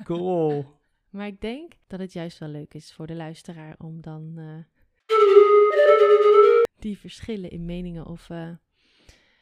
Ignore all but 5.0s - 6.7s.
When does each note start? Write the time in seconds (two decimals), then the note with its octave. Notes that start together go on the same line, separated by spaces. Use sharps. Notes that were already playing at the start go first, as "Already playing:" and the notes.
5.10 A4
5.19 G#4
5.27 G4
5.35 G#4
5.71 D#5
5.75 D5
5.87 A4
5.98 G#4
6.09 G#4
6.21 G#4
6.31 A4
6.42 A#4